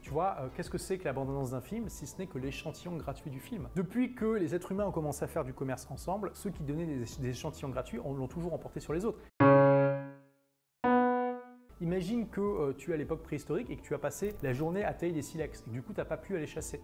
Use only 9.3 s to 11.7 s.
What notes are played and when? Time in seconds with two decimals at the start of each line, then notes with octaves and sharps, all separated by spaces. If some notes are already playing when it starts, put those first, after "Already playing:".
9.40 C#3 C#4
10.84 B3